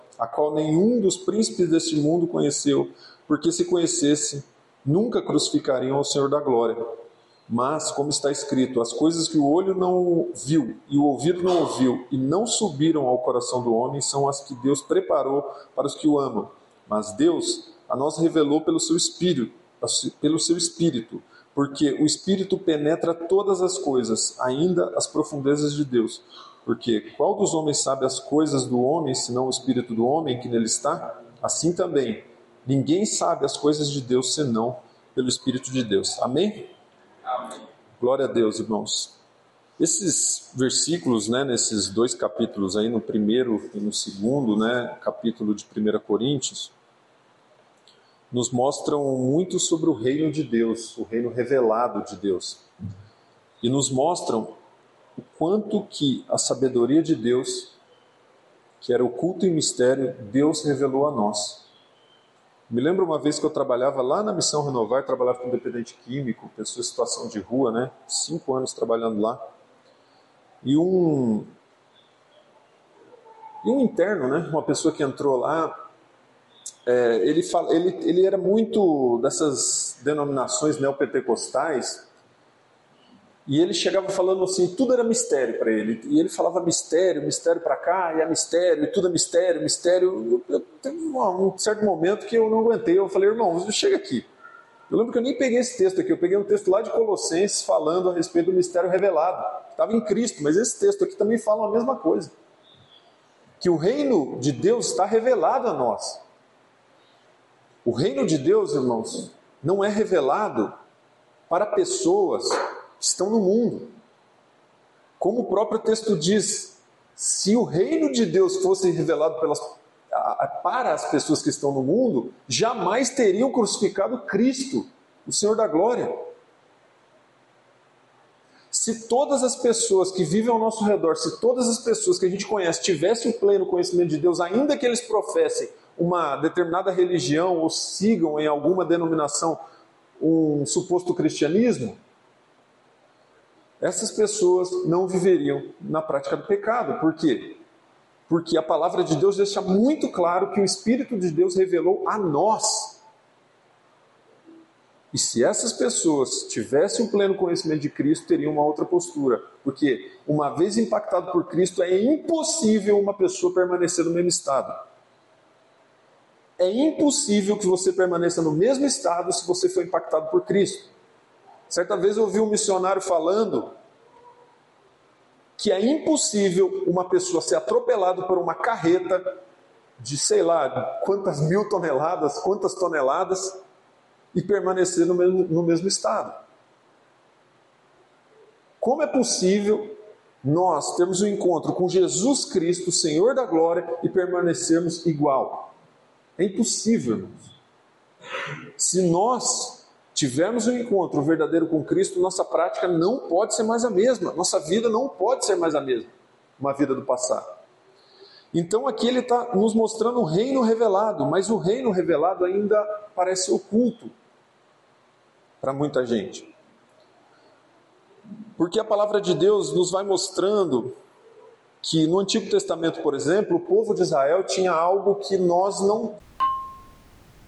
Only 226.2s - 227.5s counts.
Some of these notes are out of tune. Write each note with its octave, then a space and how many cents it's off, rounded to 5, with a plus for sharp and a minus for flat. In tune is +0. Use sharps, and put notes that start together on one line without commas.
C6 +30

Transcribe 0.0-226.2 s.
a qual nenhum dos príncipes deste mundo conheceu, porque se conhecesse, nunca crucificariam ao Senhor da glória. Mas, como está escrito, as coisas que o olho não viu e o ouvido não ouviu e não subiram ao coração do homem são as que Deus preparou para os que o amam. Mas Deus a nós revelou pelo seu Espírito pelo seu espírito, porque o espírito penetra todas as coisas, ainda as profundezas de Deus. Porque qual dos homens sabe as coisas do homem, senão o espírito do homem que nele está? Assim também, ninguém sabe as coisas de Deus senão pelo espírito de Deus. Amém? Amém. Glória a Deus, irmãos. Esses versículos, né, nesses dois capítulos aí, no primeiro e no segundo, né, capítulo de 1 Coríntios, nos mostram muito sobre o reino de Deus, o reino revelado de Deus. E nos mostram o quanto que a sabedoria de Deus, que era oculto em mistério, Deus revelou a nós. Me lembro uma vez que eu trabalhava lá na Missão Renovar, trabalhava com dependente químico, pessoa em situação de rua, né? Cinco anos trabalhando lá. E um, e um interno, né? Uma pessoa que entrou lá, é, ele, fala, ele, ele era muito dessas denominações neopentecostais, e ele chegava falando assim, tudo era mistério para ele. E ele falava mistério, mistério para cá, e é mistério, e tudo é mistério, mistério. Eu, eu, teve um, um certo momento que eu não aguentei. Eu falei, irmão, chega aqui. Eu lembro que eu nem peguei esse texto aqui, eu peguei um texto lá de Colossenses falando a respeito do mistério revelado. Estava em Cristo, mas esse texto aqui também fala a mesma coisa. Que o reino de Deus está revelado a nós. O reino de Deus, irmãos, não é revelado para pessoas que estão no mundo. Como o próprio texto diz, se o reino de Deus fosse revelado pelas, para as pessoas que estão no mundo, jamais teriam crucificado Cristo, o Senhor da glória. Se todas as pessoas que vivem ao nosso redor, se todas as pessoas que a gente conhece tivessem o pleno conhecimento de Deus, ainda que eles professem uma determinada religião ou sigam em alguma denominação um suposto cristianismo, essas pessoas não viveriam na prática do pecado. Por quê? Porque a palavra de Deus deixa muito claro que o Espírito de Deus revelou a nós. E se essas pessoas tivessem o um pleno conhecimento de Cristo, teriam uma outra postura. Porque, uma vez impactado por Cristo, é impossível uma pessoa permanecer no mesmo estado. É impossível que você permaneça no mesmo estado se você foi impactado por Cristo. Certa vez eu ouvi um missionário falando que é impossível uma pessoa ser atropelada por uma carreta de sei lá quantas mil toneladas, quantas toneladas, e permanecer no mesmo, no mesmo estado. Como é possível nós termos um encontro com Jesus Cristo, Senhor da glória, e permanecermos igual? É impossível, irmãos. Se nós tivermos um encontro verdadeiro com Cristo, nossa prática não pode ser mais a mesma, nossa vida não pode ser mais a mesma, uma vida do passado. Então aqui ele está nos mostrando o reino revelado, mas o reino revelado ainda parece oculto para muita gente. Porque a palavra de Deus nos vai mostrando que no Antigo Testamento, por exemplo, o povo de Israel tinha algo que nós não,